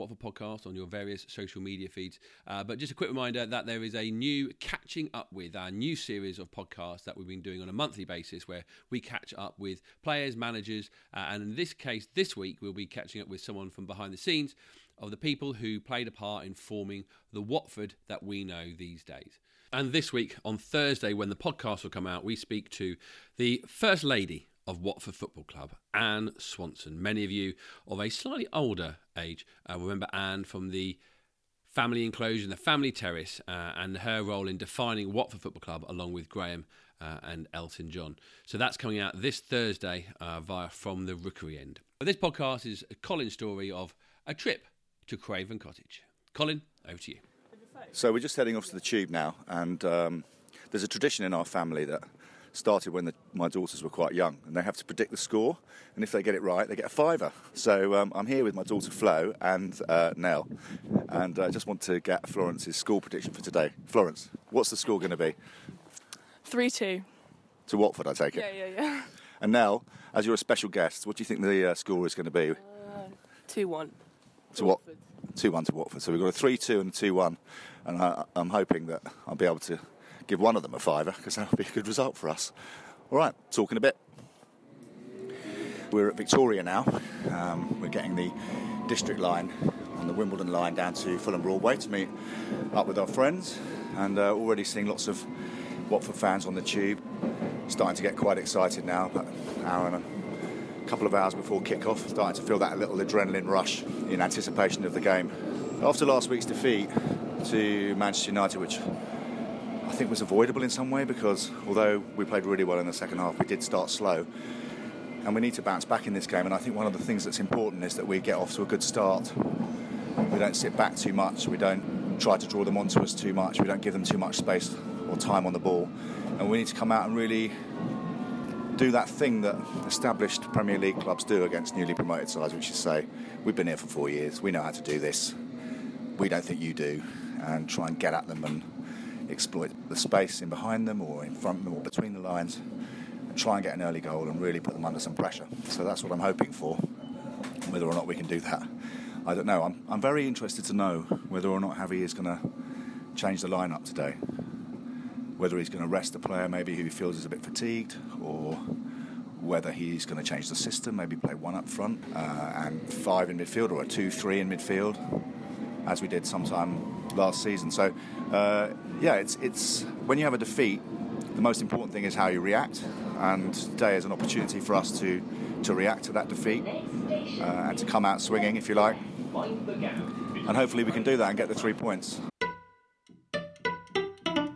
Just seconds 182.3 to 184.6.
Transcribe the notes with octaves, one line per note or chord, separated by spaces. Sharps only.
B4
D5
B4
G4
E4
D4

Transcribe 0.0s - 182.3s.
Watford Podcast on your various social media feeds. Uh, but just a quick reminder that there is a new catching up with our new series of podcasts that we've been doing on a monthly basis, where we catch up with players, managers, uh, and in this case, this week we'll be catching up with someone from behind the scenes of the people who played a part in forming the Watford that we know these days. And this week, on Thursday, when the podcast will come out, we speak to the First Lady of Watford Football Club, Anne Swanson. Many of you of a slightly older age uh, remember Anne from the family enclosure, the family terrace, uh, and her role in defining Watford Football Club along with Graham uh, and Elton John. So that's coming out this Thursday uh, via From the Rookery End. But this podcast is a Colin story of a trip to Craven Cottage. Colin, over to you. So we're just heading off to the tube now, and um, there's a tradition in our family that started when the, my daughters were quite young, and they have to predict the score, and if they get it right, they get a fiver. So um, I'm here with my daughter Flo and uh, Nell, and I uh, just want to get Florence's score prediction for today. Florence, what's the score going to be? 3 2. To Watford, I take it? Yeah, yeah, yeah. And Nell, as you're a special guest, what do you think the uh, score is going to be? Uh, 2 1 to what? Two one to Watford. So we've got a three two and a two one, and I, am hoping that I'll be able to give one of them a fiver because that would be a good result for us. All right, talking a bit. We're at Victoria now. Um, we're getting the district line on the Wimbledon line down to Fulham Broadway to meet up with our friends, and uh, already seeing lots of Watford fans on the tube. Starting to get quite excited now. About an hour and a couple of hours before kick-off, starting to feel that little adrenaline rush in anticipation of the game. After last week's defeat to Manchester United, which I think was avoidable in some way because although we played really well in the second half, we did start slow. And we need to bounce back in this game. And I think one of the things that's important is that we get off to a good start. We don't sit back too much. We don't try to draw them onto us too much. We don't give them too much space or time on the ball. And we need to come out and really do that thing that established Premier League clubs do against newly promoted sides, which is say, we've been here for four years, we know how to do this, we don't think you do, and try and get at them and exploit the space in behind them or in front of them or between the lines and try and get an early goal and really put them under some pressure. So that's what I'm hoping for. Whether or not we can do that, I don't know. I'm, I'm very interested to know whether or not Javi is going to change the lineup today. Whether he's going to rest a player maybe who he feels is a bit fatigued, or whether he's going to change the system, maybe play one up front uh, and five in midfield, or a two-three in midfield, as we did sometime last season. So, uh, yeah, it's it's when you have a defeat, the most important thing is how you react, and today is an opportunity for us to to react to that defeat uh, and to come out swinging, if you like. And hopefully we can do that and get the three points.